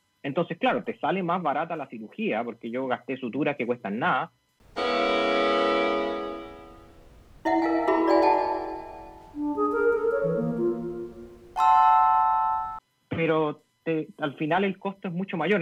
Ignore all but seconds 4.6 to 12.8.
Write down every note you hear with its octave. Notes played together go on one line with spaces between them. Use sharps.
G#3 A#3 B3 C#4 E4
E4 D#5 E5 F#5
A#4 F5 G#5
E4 F#4 G#4 A#4 E5 B5
D5 D#5 G5 G#5
D#5 F#5 G5 A5
D4
G#4
A#4
A4
C#5
E3
A#3
F4
F#5 A5 C6 E6